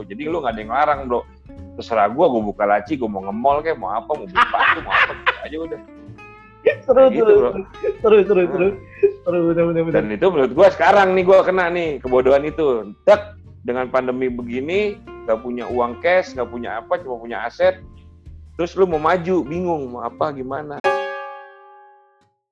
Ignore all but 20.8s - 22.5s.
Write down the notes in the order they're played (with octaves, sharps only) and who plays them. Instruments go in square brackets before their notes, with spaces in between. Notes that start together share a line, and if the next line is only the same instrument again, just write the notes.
[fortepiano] G4 C#5 G#5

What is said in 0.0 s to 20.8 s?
Jadi lu nggak ada yang larang bro. Terserah gue gue buka laci gue mau nge-mall kayak mau apa mau beli sepatu mau apa buka aja udah. Seru Gitu, seru bro. seru seru seru. Seru bener bener bener. Dan itu menurut gue sekarang nih gue kena nih kebodohan itu. Tek, dengan pandemi begini nggak punya uang cash nggak punya apa cuma punya aset terus lu mau maju bingung mau apa gimana?